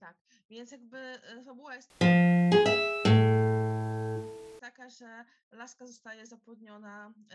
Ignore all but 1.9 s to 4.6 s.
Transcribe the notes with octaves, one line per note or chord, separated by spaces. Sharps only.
F3
G#4
E5
A2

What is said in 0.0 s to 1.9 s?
tak. Więc jakby e, fabuła jest